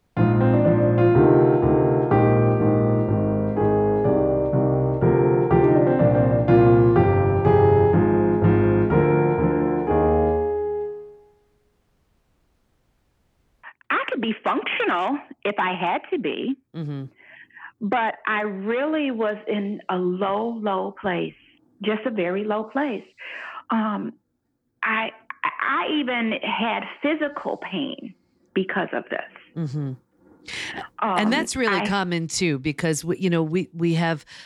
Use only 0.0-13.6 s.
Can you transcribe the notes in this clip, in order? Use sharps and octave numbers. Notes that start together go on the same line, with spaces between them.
A#1 G#2 F3 F4
C4
D4
A#1 G#2 F3 D4
F4
D2 C3 D#3
D2 C3 D#3
A#1 G#2 D#3 G4
A#1 G#2 D#3
G#1 G#2 D#3
G#1 G#2 D#3 G#4
C2 C3 D#3 D5
C2 C3 D#3
D2 C3 F3 A#4
D2 C3 F3 G4
D#4
D4
C4
C2 A#2 F3 D4
C4
D4
C2 A#2 F3 F4
G1 F2 C3 G4
G1 F2 C3 G#4
G#1 G#2 F3 G#4
G#1 G#2 F3
D2 D3 F3 A#4
D2 D3 F3
D#2 D#3 G#4